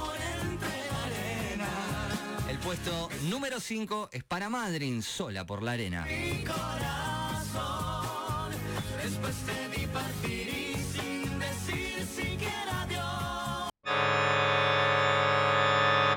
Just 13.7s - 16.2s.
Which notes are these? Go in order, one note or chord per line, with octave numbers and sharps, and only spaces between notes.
G#2 D3 C#5 D#6 A6